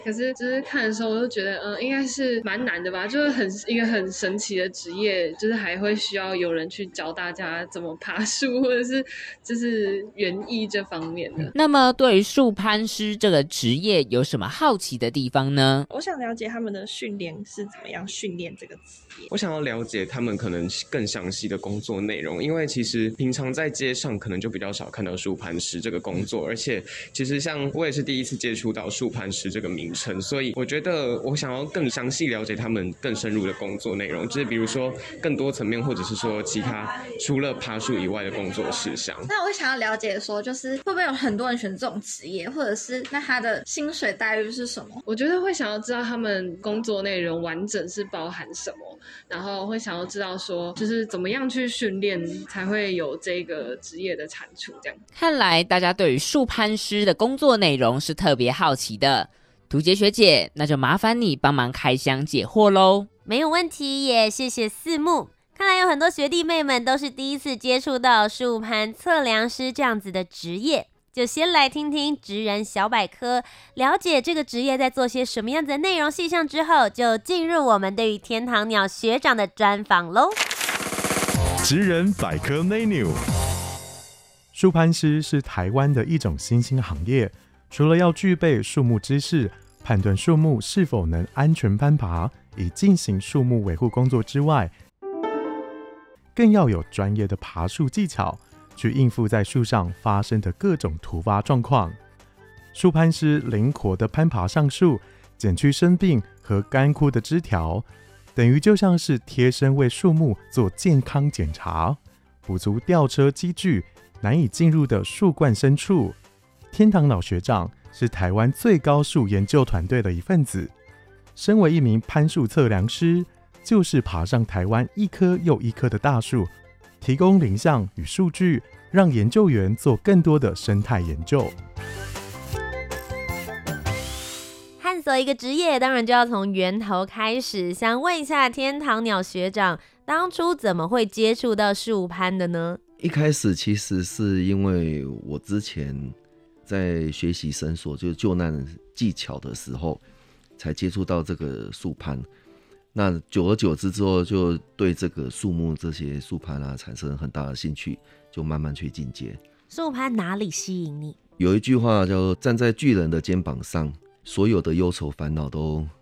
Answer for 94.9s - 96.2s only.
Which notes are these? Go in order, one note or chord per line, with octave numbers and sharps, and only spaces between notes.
G4
E4
A4
D#4
C5